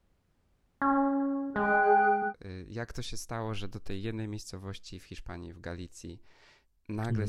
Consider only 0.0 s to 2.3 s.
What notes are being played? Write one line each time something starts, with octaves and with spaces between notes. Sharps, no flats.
C#4
G#3 G#4 G5 F#6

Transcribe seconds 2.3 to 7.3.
E, jak to się stało, że do tej jednej miejscowości w Hiszpanii, w Galicji, nagle hmm.